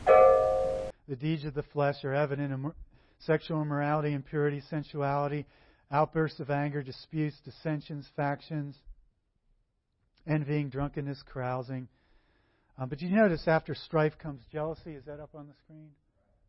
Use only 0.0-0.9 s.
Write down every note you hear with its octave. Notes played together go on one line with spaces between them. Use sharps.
G#4 A#4 C5 D#5 F5 F#5